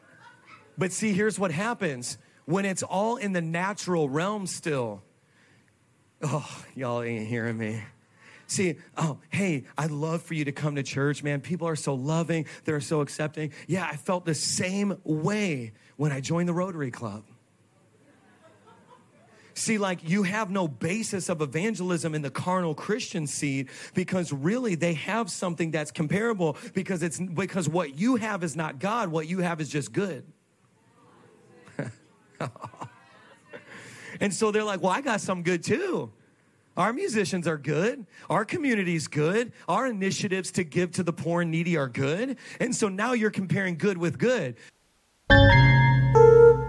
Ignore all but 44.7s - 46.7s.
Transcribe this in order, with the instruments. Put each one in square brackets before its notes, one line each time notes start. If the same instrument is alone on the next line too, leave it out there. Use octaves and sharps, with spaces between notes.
[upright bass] G#1 C#2 [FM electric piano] C#4 G6 A6
[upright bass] A1 C3 [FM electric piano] A#5 G#6 C7
[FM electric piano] A4 [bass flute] A#4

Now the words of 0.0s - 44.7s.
But see, here's what happens when it's all in the natural realm still. Oh, y'all ain't hearing me. See, oh, hey, I'd love for you to come to church, man. People are so loving, they're so accepting. Yeah, I felt the same way when I joined the Rotary Club. See, like you have no basis of evangelism in the carnal Christian seed because really they have something that's comparable because it's because what you have is not God, what you have is just good. and so they're like, well, I got some good too. Our musicians are good. Our community's good. Our initiatives to give to the poor and needy are good. And so now you're comparing good with good.